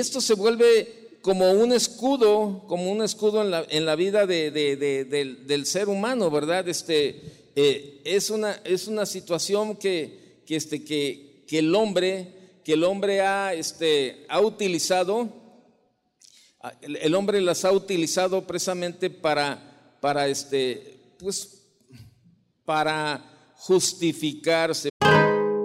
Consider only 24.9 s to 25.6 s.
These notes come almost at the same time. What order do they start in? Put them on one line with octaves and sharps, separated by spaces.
G#4 C5 G#3 B4 D#4